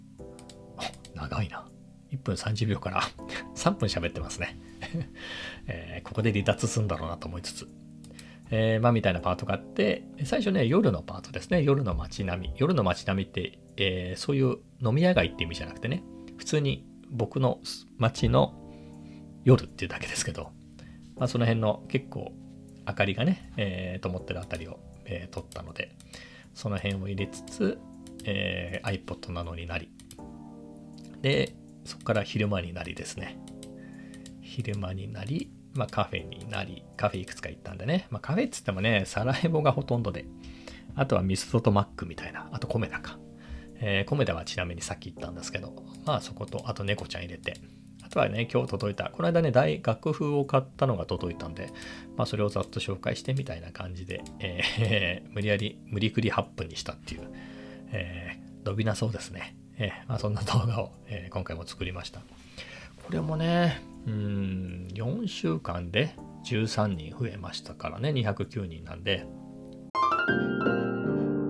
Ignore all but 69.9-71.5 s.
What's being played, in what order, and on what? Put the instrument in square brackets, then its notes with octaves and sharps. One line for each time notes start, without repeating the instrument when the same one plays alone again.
[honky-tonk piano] C6
D6
E6
F6
[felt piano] D2 C3 G3 A#3 F4 [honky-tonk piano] G6
[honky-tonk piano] E6
[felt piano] A#2 G3 C4 F4 A#4 [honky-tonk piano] F6
[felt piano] D2 D3 G3 A#3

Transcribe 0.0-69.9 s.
長いな 1分30秒から 3分喋ってますね。えー、ここで離脱するんだろうなと思いつつ、えー、まあみたいなパートがあって最初ね夜のパートですね。夜の街並み。夜の街並みって、えー、そういう飲み屋街って意味じゃなくてね普通に僕の街の夜っていうだけですけど、まあ、その辺の結構明かりがね、えー、灯ってるあたりを、えー、撮ったので、その辺を入れつつ、えー、iPod なのになり、で、そこから昼間になりですね。昼間になり、まあ、カフェになり、カフェいくつか行ったんでね、まあ、カフェっつってもね、サラエボがほとんどで、あとはミストとマックみたいな、あとコメダか。えー、コメダはちなみにさっき言ったんですけど、まあそこと、あと猫ちゃん入れて、あとはね、今日届いた。この間ね、大楽譜を買ったのが届いたんで、まあそれをざっと紹介してみたいな感じで、えー、 無理やり、無理くり8分にしたっていう、えー、伸びなそうですね。えー、まあそんな動画を、えー、今回も作りました。これもね、うん、4週間で 13人増えましたからね、209人なんで、